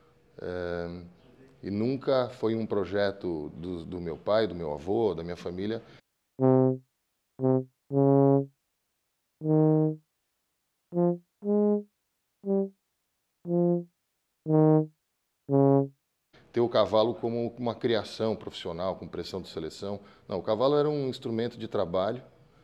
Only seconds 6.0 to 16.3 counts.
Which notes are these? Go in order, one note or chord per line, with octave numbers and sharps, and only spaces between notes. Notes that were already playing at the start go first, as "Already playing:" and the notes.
C3
C3
C#3
D#3
F3
G#3
G3
F3
D#3
C#3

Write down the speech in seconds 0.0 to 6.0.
Eh, e nunca foi um projeto do, do meu pai, do meu avô, da minha família,